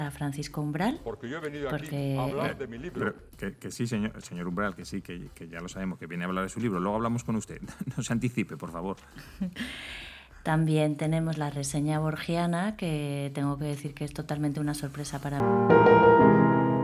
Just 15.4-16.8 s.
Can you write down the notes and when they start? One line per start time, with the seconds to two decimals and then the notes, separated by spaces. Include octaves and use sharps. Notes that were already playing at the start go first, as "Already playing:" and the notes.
Already playing: A#2 G3
15.69 A2 F3 G#3 A#4
15.86 A#4
16.03 A#4
16.19 C3 E3 G#3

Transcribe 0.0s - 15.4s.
a Francisco Umbral. Porque yo he venido aquí a hablar de mi libro. que, sí, señor, señor Umbral, que sí, que, que, ya lo sabemos, que viene a hablar de su libro. Luego hablamos con usted. No se anticipe, por favor. También tenemos la reseña borgiana, que tengo que decir que es totalmente una sorpresa para